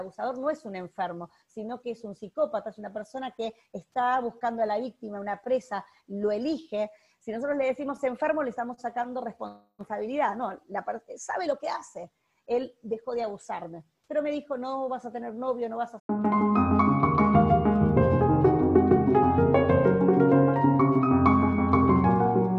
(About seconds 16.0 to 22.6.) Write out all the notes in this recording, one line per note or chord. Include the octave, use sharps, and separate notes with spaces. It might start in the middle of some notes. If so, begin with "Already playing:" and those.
G#3
G#3
C6
G#3
F2 D#6
G#3
C#6
C#3
D#2 C#6
G#3 C#6
D#2 F5
D#2 F5
G#3
D#2
F1 C5
F1
G#4
D#3
D#3 F#4
F2
G#3 F#4
F#1 F#4
C3
G#4
F2
F#1 A#4
F2 C#5
F#1 C5
F#3 A#4
C#4
F#4
C#3 A#4
C#3 C5
C#4
A#5
C#3
C3 C#6
C3
D#6
F2
G#3 C#6
G#3
F2
C2 C#6
F#3 C6
A#2 G#5
A#3 F#5
F#3